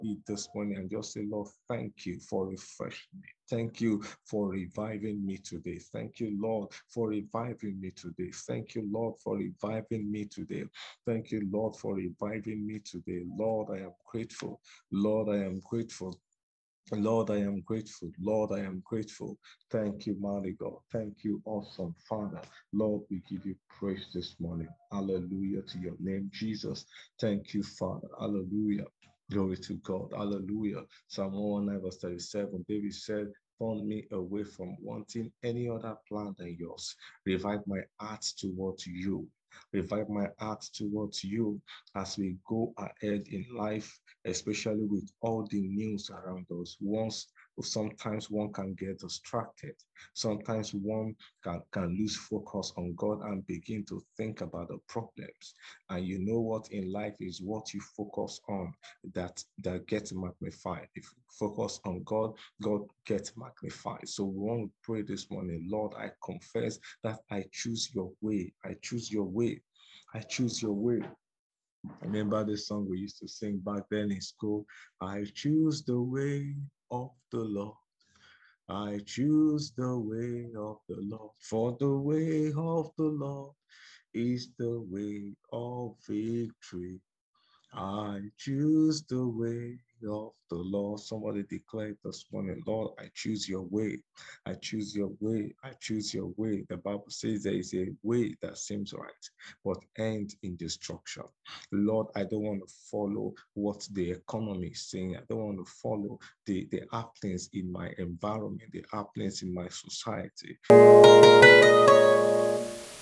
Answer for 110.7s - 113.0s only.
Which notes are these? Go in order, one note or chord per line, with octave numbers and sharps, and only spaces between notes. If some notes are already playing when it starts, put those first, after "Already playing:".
Already playing: A#2 G#3
A#4
A#4
B4
D#5
C#5